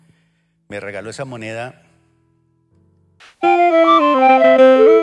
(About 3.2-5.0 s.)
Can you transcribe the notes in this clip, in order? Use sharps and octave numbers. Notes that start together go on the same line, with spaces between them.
F4 G5
F5
E4 E5
D6
D4 C6
C4
G5
C4
C4 E5
C4 C5
A4
E4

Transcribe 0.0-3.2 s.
Me regaló esa moneda